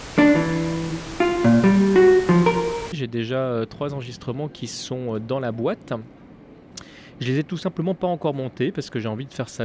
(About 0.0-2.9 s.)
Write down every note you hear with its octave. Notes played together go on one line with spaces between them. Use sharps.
D4
E3
F4
A#2
G3
F#4
F3
A#4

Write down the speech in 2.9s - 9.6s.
J'ai déjà trois enregistrements qui sont dans la boîte. Je les ai tout simplement pas encore montés parce que j'ai envie de faire ça